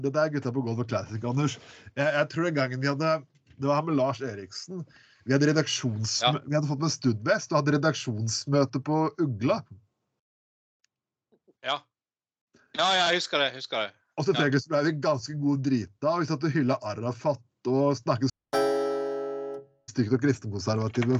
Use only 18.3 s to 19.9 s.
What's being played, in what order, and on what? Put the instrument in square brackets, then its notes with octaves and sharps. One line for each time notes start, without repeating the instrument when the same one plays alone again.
[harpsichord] C#3 E4 G5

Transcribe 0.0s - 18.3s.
Det der gutta på Golf og Classic, Anders. Jeg, jeg tror den gangen vi hadde Det var her med Lars Eriksen. Vi hadde, Ja. vi hadde fått med Studbest og hadde redaksjonsmøte på Ugla. Ja. ja, jeg husker det. husker det. Og selvfølgelig ja. ble vi ganske gode drita. og Vi satt og hylla Arafat og snakket